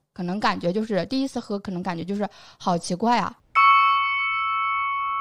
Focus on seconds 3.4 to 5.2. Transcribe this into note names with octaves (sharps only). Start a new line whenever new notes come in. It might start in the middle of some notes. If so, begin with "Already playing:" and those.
C#6 E6 C#7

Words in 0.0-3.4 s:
可能感觉就是第一次喝，可能感觉就是好奇怪啊。